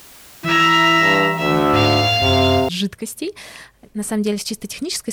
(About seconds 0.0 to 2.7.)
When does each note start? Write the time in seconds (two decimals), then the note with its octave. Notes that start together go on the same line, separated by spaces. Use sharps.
0.44 E3 E4 E5 A#5
1.00 G2
1.38 D2 E5
1.73 G#2 F5
2.21 F#2 C3